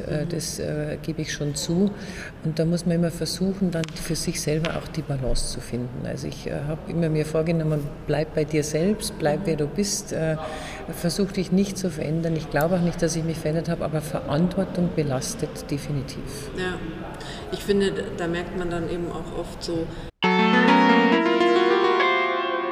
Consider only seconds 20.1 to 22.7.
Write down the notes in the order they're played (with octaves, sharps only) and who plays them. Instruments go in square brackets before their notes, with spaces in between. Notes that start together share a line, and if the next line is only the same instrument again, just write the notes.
[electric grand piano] F#3 [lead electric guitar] A4
[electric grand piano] A3
B3
[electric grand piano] C#4 [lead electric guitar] A#4
[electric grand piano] A#3
E4
F4
F4
F#4
G4
F#4
[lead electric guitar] C5